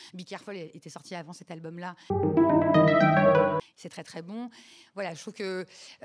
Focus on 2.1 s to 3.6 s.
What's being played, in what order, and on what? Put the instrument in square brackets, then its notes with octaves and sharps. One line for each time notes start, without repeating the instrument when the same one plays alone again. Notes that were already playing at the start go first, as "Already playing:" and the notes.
Already playing: [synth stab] G2 G4 G#4
D#3
E4
G2 D#4
E4
D#3 D#5
E5
G2 G5
C#5
D#3
B4